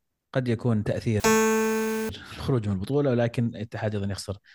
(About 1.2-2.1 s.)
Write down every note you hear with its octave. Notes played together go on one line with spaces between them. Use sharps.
A3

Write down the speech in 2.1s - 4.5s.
الخروج من البطولة ولكن الاتحاد أيضا يخسر